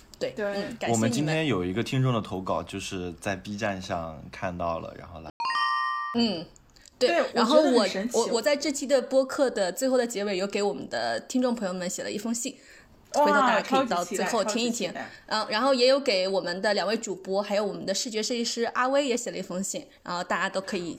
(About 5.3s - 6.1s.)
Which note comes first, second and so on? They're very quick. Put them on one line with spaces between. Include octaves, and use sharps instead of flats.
A#5 C6 A#6 D6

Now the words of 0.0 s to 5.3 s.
对对，我们今天有一个听众的投稿，就是在 B 站上看到了，然后来。